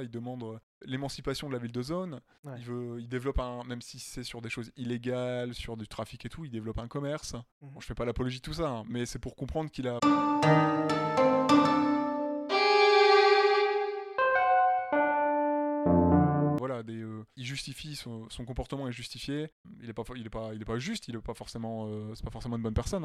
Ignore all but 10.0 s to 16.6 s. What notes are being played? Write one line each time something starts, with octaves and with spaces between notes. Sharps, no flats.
D4
D#3
A4
C4
D4
A4
G4 G#4
C5
F#5
D4
F2
D3